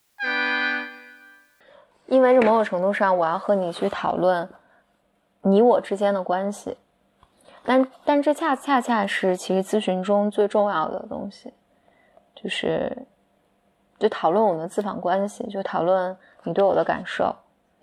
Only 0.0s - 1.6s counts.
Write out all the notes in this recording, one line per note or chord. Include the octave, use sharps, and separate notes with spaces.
B3 D4 B4 G5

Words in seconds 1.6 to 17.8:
因为是某种程度上我要和你去讨论你我之间的关系，但但这恰恰恰是其实咨询中最重要的东西，就是就讨论我们的咨访关系，就讨论你对我的感受。